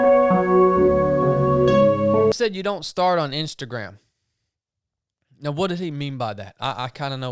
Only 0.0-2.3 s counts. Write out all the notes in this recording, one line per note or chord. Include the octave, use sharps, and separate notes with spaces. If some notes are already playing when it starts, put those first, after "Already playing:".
Already playing: B3 C#5
F#3
D2
C#3
G#2 C#5
A3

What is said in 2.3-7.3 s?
said you don't start on Instagram. Now, what did he mean by that? I, I kind of know